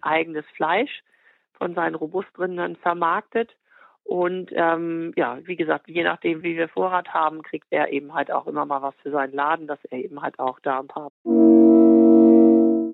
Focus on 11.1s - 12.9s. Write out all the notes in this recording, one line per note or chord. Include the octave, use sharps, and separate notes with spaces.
A#3 C#4 E4